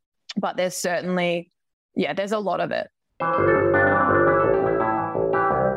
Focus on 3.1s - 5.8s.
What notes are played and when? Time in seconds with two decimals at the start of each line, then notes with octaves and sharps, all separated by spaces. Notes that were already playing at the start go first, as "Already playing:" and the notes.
3.20 E3 C5
3.33 G1 C5
3.48 A4
3.56 G1
3.74 G2 D4
3.87 D4
3.92 E3
4.00 C4
4.09 G1
4.14 D4
4.27 E3 E4
4.40 A1 A4
4.54 G4
4.62 A1 E4
4.80 A2 E4
4.97 E3
5.15 A1
5.33 E3 G4
5.51 C2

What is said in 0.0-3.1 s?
But there's certainly, yeah, there's a lot of it.